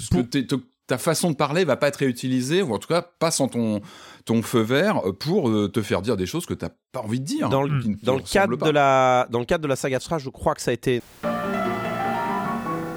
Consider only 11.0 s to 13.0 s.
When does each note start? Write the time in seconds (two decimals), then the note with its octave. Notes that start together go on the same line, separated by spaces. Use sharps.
11.23 A#1 D5
11.44 G3
11.54 E5
11.65 A#2
11.84 A#1 E5
11.99 A#1 G5
12.14 A#5
12.25 G3 B5
12.44 F#1 C#6
12.65 E3 C#6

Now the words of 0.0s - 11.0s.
ce que t'es- te- ta façon de parler va pas être réutilisée, ou en tout cas pas sans ton, ton feu vert, pour euh, te faire dire des choses que t'as pas envie de dire. Dans le- qui ne te Dans le, ressemblent cadre pas. de la, dans le cadre de la saga Astra, je crois que ça a été